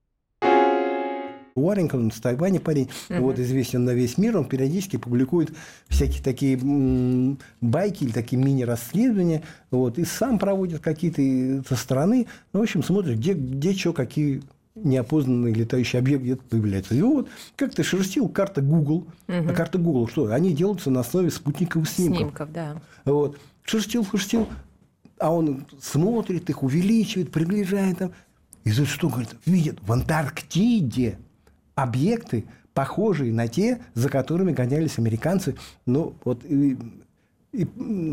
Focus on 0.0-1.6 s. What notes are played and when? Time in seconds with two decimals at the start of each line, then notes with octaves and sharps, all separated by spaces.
0.42 C4 C#4 F4 F#4 G#4